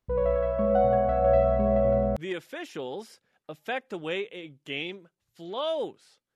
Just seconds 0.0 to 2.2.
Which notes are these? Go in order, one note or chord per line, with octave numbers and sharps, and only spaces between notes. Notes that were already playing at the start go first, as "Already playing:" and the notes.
B1 B4
C#5
E5
B1 C#5
E5
G#3 C#5
F#5
B2
C#5
B1 E5
C#5
B1 E5
G#3 C#5
E5
B2
E5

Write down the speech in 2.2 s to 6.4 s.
the officials affect the way a game flows.